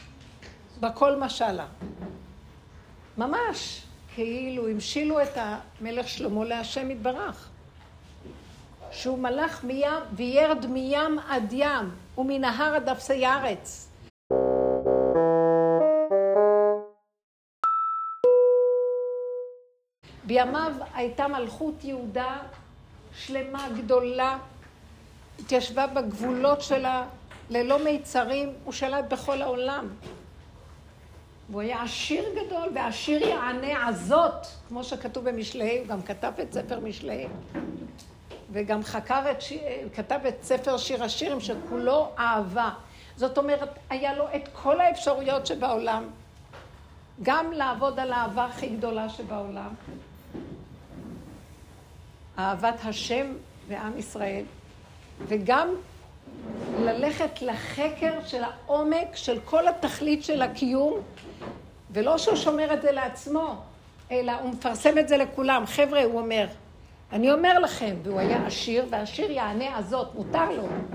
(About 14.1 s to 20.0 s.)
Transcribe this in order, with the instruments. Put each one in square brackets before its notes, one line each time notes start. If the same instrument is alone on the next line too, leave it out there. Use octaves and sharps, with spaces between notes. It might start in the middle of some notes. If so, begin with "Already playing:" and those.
[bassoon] C2
C2
E3
D#4
G3
G#3
[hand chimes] E6
B4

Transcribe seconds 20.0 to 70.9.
בימיו הייתה מלכות יהודה שלמה, גדולה, התיישבה בגבולות שלה ללא מיצרים, הוא שלט בכל העולם. והוא היה עשיר גדול, ועשיר יענה עזות, כמו שכתוב במשלי, הוא גם כתב את ספר משלי. וגם חקר את, כתב את ספר שיר השירים שכולו אהבה. זאת אומרת, היה לו את כל האפשרויות שבעולם, גם לעבוד על האהבה הכי גדולה שבעולם, אהבת השם ועם ישראל, וגם ללכת לחקר של העומק של כל התכלית של הקיום, ולא שהוא שומר את זה לעצמו, אלא הוא מפרסם את זה לכולם. חבר'ה, הוא אומר, אני אומר לכם, והוא היה עשיר, והעשיר יענה הזאת, מותר לו.